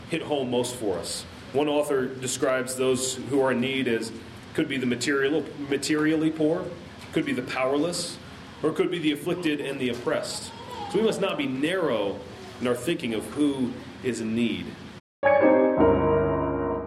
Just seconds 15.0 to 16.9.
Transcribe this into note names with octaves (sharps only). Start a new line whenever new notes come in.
C#5 D5 G#5 G#6 C#7
C4 D4 D#4 G4 C5 C#5
G1 C#2 E4 A#4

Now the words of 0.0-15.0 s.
hit home most for us. One author describes those who are in need as could be the material, materially poor, could be the powerless, or could be the afflicted and the oppressed. So we must not be narrow in our thinking of who is in need.